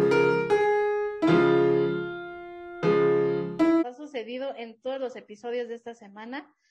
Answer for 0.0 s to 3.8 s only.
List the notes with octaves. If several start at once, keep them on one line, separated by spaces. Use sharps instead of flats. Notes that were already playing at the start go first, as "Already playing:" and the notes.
Already playing: C#3 F3 G#3
A#4
G#4
E4
C#3 F3 G#3 F4
C#3 F3 G#3
E4